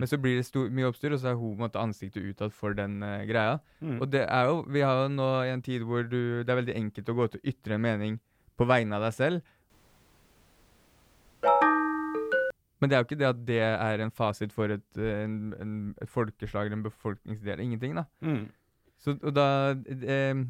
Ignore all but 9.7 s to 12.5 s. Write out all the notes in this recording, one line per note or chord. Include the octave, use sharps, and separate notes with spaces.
B4 C#5 E5 G#5 A#5 E6
D#4 A5 D6 D#6 G6 A#6
A4
C5 F#6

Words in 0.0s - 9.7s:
men så blir det stor, mye oppstyr, og så er hun på en måte ansiktet utad for den uh, greia. Mm. Og det er jo Vi har jo nå i en tid hvor du, det er veldig enkelt å gå ut og ytre en mening på vegne av deg selv.